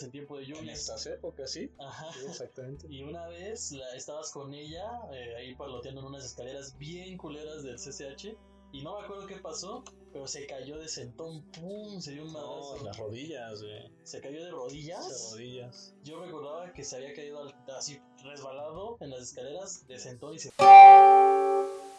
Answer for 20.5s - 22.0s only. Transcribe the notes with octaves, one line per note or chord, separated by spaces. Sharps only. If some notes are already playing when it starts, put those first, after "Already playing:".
C#4 G4 A4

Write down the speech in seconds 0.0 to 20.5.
en tiempo de En lluvias. estas épocas, sí. Ajá. Sí, exactamente. Y una vez la, estabas con ella, eh, ahí parloteando en unas escaleras bien culeras del CCH, Y no me acuerdo qué pasó, pero se cayó de sentón, ¡pum! Se dio un No, madrazo. las rodillas, güey. Se cayó de Las rodillas. rodillas. Yo recordaba que se había caído así resbalado en las escaleras de sentón y se